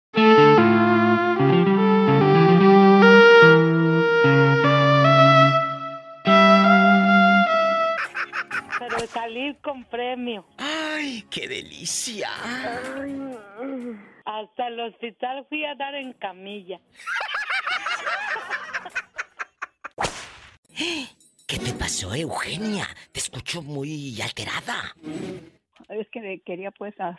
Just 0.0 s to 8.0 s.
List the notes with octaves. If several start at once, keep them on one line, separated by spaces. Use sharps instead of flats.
A3 A4
D3
A2 F4
C#3 G4
E3
F3
G3
A4
C#3
D3 G4
E3
F3
G3 G4
A#4
E3
A#4
C#3
C#3 D5
E5
G3 E5
F5
F5
E5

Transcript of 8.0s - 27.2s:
Pero salir con premio. ¡Ay, qué delicia! Hasta el hospital fui a dar en camilla. ¿Qué te pasó, Eugenia? Te escucho muy alterada. Es que quería pues